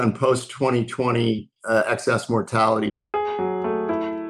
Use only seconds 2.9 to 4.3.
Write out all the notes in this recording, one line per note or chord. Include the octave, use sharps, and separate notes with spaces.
G#4
F#3
A3
E4